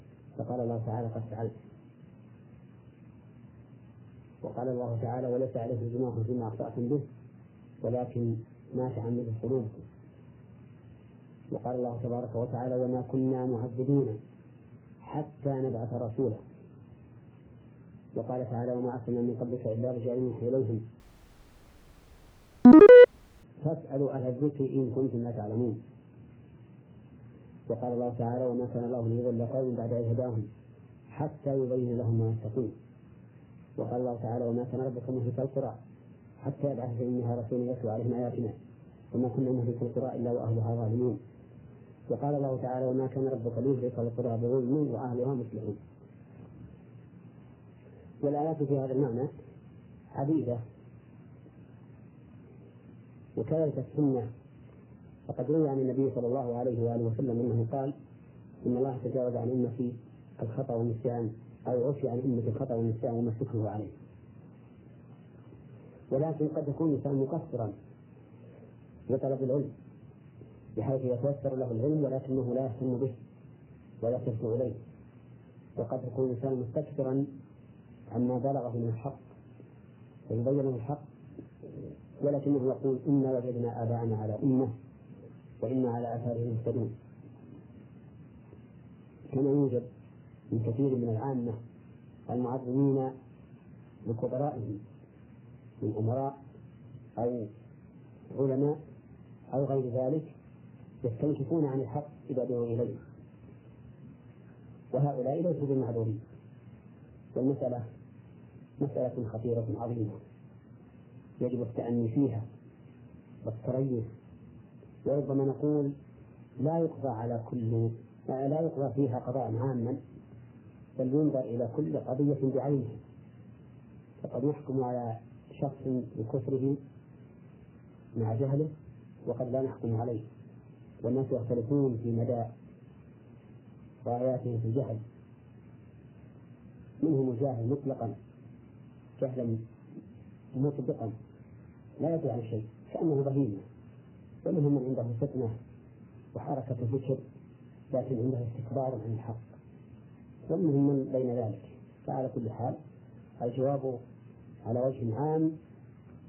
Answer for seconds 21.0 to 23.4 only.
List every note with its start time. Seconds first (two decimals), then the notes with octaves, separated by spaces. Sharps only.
22.65 B3
22.73 D#4
22.81 G#4
22.89 B4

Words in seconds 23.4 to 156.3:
فاسألوا أهل الذكر إن كنتم لا تعلمون. وقال الله تعالى وما كان الله ليضل قوم بعد إذ هداهم حتى يبين لهم ما يتقون. وقال الله تعالى وما كان ربك مهلك القرى حتى يبعث في أمها رسولا يتلو عليهم آياتنا. وما كنا مهلك القرى إلا وأهلها ظالمون. وقال الله تعالى وما كان ربك ليهلك القرى بظلم وأهلها مصلحون. والآيات في هذا المعنى عديدة. وكذلك السنة. فقد روي عن النبي صلى الله عليه وآله وسلم أنه قال إن الله تجاوز عن أمتي الخطأ والنسيان أو عفي عن أمة الخطأ والنسيان وما استكره عليه. ولكن قد يكون الإنسان مقصرا في طلب العلم بحيث يتيسر له العلم ولكنه لا يهتم به ولا يصرف إليه. وقد يكون الإنسان مستكثرا عما بلغه من الحق فيبين الحق ولكنه يقول إنا وجدنا آباءنا على أمة وإنا على آثارهم مهتدون كما يوجد من كثير من العامة المعظمين لكبرائهم من أمراء أو علماء أو غير ذلك يستنكفون عن الحق إذا دعوا إليه. وهؤلاء ليسوا بمعذورين. والمسألة مسألة خطيرة عظيمة. يجب التأني فيها والتريث. وربما نقول لا يقضى على كل لا يقضى فيها قضاء عاما بل ينظر إلى كل قضية بعينها فقد يحكم على شخص بكفره مع جهله وقد لا نحكم عليه. والناس يختلفون في مدى غاياتهم في الجهل. منهم الجاهل مطلقا جهلا مطبقا لا يدري عن شيء كأنه بهيمة ومنهم من عنده فتنة وحركة فكر لكن عنده استكبار عن الحق. ومنهم من بين ذلك. فعلى كل حال الجواب على وجه عام